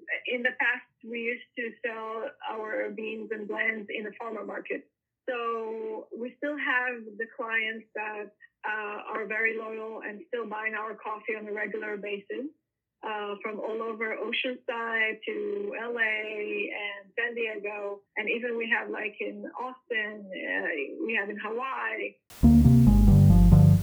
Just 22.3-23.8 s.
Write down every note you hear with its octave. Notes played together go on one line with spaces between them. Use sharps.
D2 A#3
C3 A#3
G1 G#3
G2 D3 G3
G1 F3
G2 D3 F3